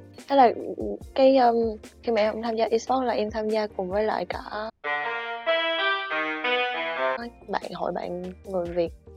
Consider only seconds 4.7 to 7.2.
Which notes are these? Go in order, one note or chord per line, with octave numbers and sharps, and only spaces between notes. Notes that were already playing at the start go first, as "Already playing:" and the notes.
D3
A#3
E4
G4
D#3
B3
E3
C3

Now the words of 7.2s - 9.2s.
bạn hội bạn người Việt